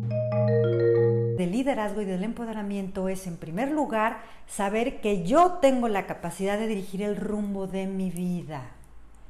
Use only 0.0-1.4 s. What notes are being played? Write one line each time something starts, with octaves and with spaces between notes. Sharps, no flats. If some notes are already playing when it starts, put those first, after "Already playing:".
Already playing: A#2 G#3
D#5
A#2 G#3 D#5
A#4
F4
C#5
A#4
A#2 G#3 A#4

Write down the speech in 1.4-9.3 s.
del liderazgo y del empoderamiento es, en primer lugar, saber que yo tengo la capacidad de dirigir el rumbo de mi vida.